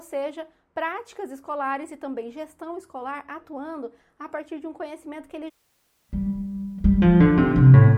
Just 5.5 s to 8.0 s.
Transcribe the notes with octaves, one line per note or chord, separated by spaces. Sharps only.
G3
G3
F3
D3
C3
C3
A2